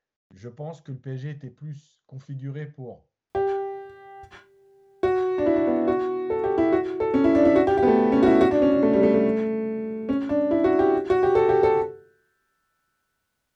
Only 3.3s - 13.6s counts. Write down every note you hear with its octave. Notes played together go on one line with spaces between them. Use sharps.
G4
F#4
D4
E4
D4
B3
F#4
A4
G4
E4
F#4
A4
C#4
E4
D4
E4
F#4
G4
G4
B3
A3
C#4
F#4
E4
F#4
D4
C#4
D4
A3
G3
A3
A3
C#4
D4
E4
F#4
G4
F#4
G4
A4
G4
A4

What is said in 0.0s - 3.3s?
je pense que le PSG était plus configuré pour